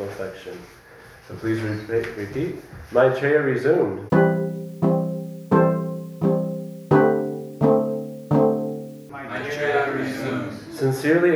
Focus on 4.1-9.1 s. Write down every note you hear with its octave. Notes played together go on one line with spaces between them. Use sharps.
E3 G3 C4 G4 B4
E3 G3 C4
E3 G3 C4 A4 C5
E3 G3 C4
D3 A3 C4 G4 B4
D3 A3 C4
D3 A3 C4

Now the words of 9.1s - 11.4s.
Maitreya resumed, sincerely